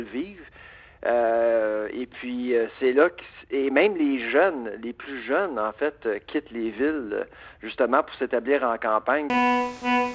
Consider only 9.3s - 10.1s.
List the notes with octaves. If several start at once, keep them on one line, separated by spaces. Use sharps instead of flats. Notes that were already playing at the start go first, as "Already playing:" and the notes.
Already playing: B3
B3